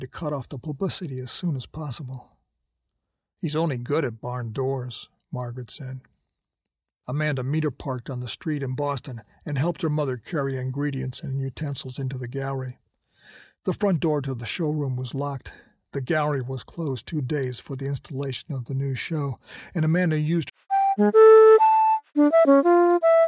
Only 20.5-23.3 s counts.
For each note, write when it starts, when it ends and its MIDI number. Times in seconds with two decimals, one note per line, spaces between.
20.71 20.92 79
20.98 21.09 56
21.13 21.56 69
21.59 21.94 81
22.16 22.30 62
22.32 22.46 76
22.46 22.62 61
22.64 22.97 65
23.02 23.24 76